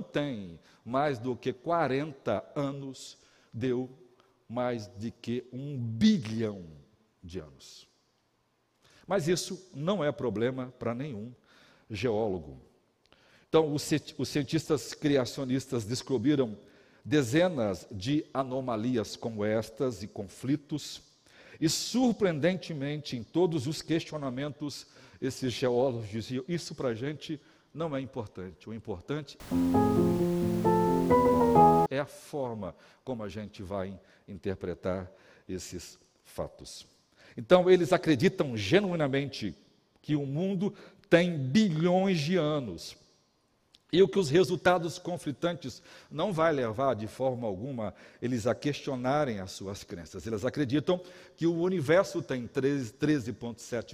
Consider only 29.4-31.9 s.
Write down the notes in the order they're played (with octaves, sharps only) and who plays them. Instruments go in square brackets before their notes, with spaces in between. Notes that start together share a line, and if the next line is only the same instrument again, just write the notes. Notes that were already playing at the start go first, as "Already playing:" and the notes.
[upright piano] F2
A2 G#4 G#5
F3
F3
A2
F3 A4 A5
C3
E2 B4 B5
B4 B5
E2
A#4 A#5
E3 G#4 G#5